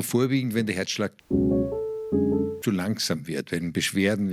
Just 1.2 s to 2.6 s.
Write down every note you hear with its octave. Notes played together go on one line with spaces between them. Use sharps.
C#2 B2 F#3 C#4
C#5
A4
F#2 D3 G#3 C#4 G#4
A4